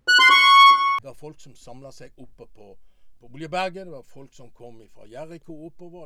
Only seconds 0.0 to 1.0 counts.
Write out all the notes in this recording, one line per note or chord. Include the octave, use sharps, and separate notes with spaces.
F#6
C6
C#6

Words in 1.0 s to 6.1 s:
Det var folk som samla seg oppe på, på Oljeberget. Det var folk som kom fra Jeriko oppover.